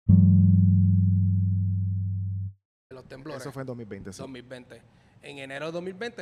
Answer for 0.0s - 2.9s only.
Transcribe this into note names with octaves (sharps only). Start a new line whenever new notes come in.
G2 E3 F#3 G#3